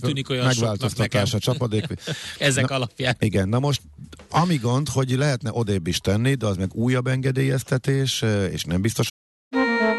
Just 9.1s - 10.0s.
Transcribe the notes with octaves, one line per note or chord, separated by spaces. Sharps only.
C4 A#4
A#3
A3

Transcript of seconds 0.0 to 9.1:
tűnik olyan soknak megváltoztatása, nekem. csapadék. Ezek Na, alapján. Igen, na most Ami gond, hogy lehetne odébb is tenni, de az meg újabb engedélyeztetés, és nem biztos,